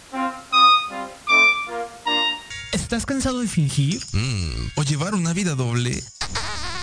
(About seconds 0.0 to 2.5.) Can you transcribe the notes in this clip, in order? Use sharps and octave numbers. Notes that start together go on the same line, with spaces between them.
C4 F4
C4 F4 D#6
G3 C4 F4
A3 C4 D#4 D6
A#3 F4
A#3 D4 F4 A#5